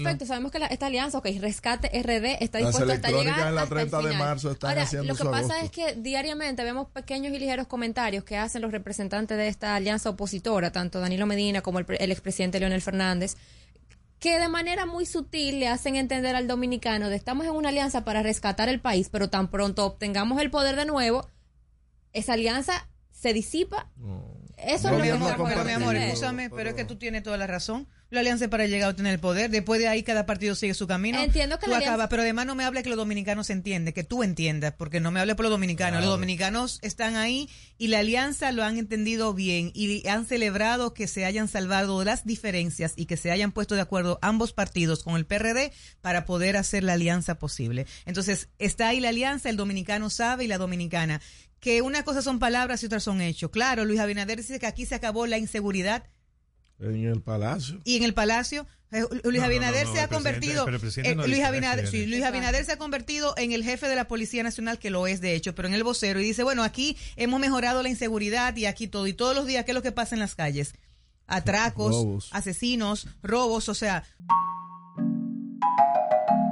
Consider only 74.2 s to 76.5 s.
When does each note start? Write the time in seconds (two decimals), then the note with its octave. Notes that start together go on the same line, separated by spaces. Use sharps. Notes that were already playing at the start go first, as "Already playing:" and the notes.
Already playing: F3
74.30 A#5 C#6
74.95 D#3 F#3 A#3 C#4
75.62 G#5 B5
75.78 F5 G#5
75.95 D#5 F#5
76.11 D#5 F#5
76.28 F3 G#3 B3 F5 G#5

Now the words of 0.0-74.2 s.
Perfecto, sabemos que la- esta alianza, ok, Rescate RD está Las dispuesto hasta electrónicas llegar en la hasta 30 el de final. marzo están Ahora, haciendo lo que su pasa agosto. es que diariamente vemos pequeños y ligeros comentarios que hacen los representantes de esta alianza opositora, tanto Danilo Medina como el, el expresidente Leonel Fernández, que de manera muy sutil le hacen entender al dominicano de estamos en una alianza para rescatar el país, pero tan pronto obtengamos el poder de nuevo, esa alianza se disipa. Eso Pero, es mi lo que amor, pero, mi amor, escúchame, pero es que tú tienes toda la razón. La alianza para llegar a tener el poder. Después de ahí, cada partido sigue su camino. Entiendo que tú la alianza- acabas, pero además no me hable que los dominicanos entienden, que tú entiendas, porque no me hable por los dominicanos. Los dominicanos están ahí y la alianza lo han entendido bien y han celebrado que se hayan salvado las diferencias y que se hayan puesto de acuerdo ambos partidos con el PRD para poder hacer la alianza posible. Entonces, está ahí la alianza, el dominicano sabe y la dominicana. Que una cosa son palabras y otras son hechos. Claro, Luis Abinader dice que aquí se acabó la inseguridad En el palacio. y en el Palacio, eh, Luis No, Abinader no, no, se ha convertido, eh, Luis Abinader, sí, Luis Abinader se ha convertido en el jefe de la Policía Nacional, que lo es de hecho, pero en el vocero, y dice, bueno, aquí hemos mejorado la inseguridad y aquí todo, y todos los días, ¿qué es lo que pasa en las calles? Atracos, Robos. asesinos, robos, o sea,